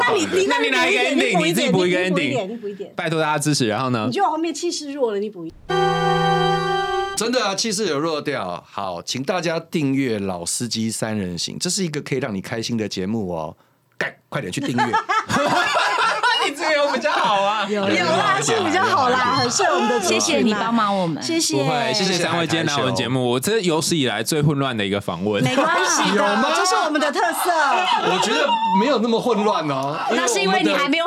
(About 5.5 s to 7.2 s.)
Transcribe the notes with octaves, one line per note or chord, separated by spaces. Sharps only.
E3 F#4 G4 G5 G6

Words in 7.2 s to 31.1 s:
真的啊，气势有弱掉。好，请大家订阅《老司机三人行》，这是一个可以让你开心的节目哦。干，快点去订阅。你这个有比较好啊，有有啦，是比较好啦，很适合我们的。谢谢你帮忙我们，谢谢，不会，谢谢三位今天来我们节目，我这有史以来最混乱的一个访问。没关系有吗的。这是我们的特色。我觉得没有那么混乱哦，那是因为你还没有。